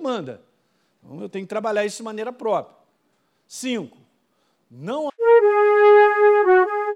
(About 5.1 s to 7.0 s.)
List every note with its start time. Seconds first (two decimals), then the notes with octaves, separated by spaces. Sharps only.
5.20 A#4
5.40 G#4
6.44 F#4
6.65 G#4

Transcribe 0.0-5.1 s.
manda. Então eu tenho que trabalhar isso de maneira própria. Cinco, não